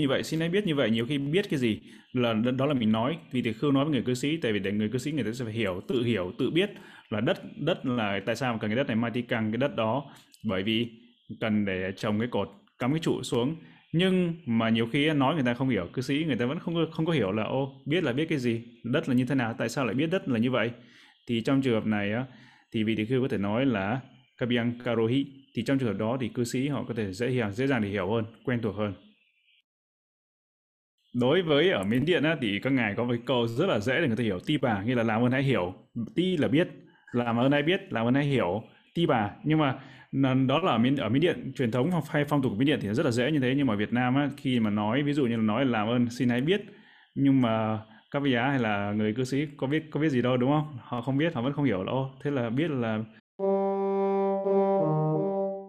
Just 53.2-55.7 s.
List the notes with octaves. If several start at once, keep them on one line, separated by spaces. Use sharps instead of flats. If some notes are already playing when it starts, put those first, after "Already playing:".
G3
G3
D#3
G3